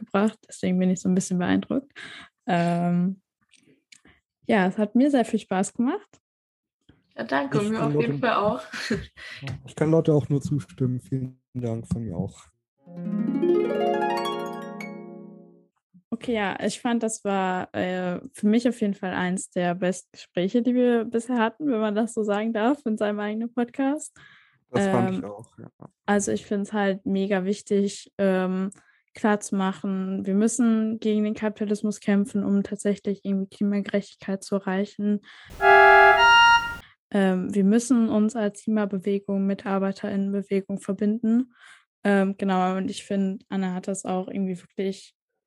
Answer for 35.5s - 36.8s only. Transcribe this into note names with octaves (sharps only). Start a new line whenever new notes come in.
G4 E5 F5 G#5
A#5 F6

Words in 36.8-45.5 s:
Ähm, wir müssen uns als Klimabewegung mit ArbeiterInnenbewegung verbinden. Ähm, genau, und ich finde, Anna hat das auch irgendwie wirklich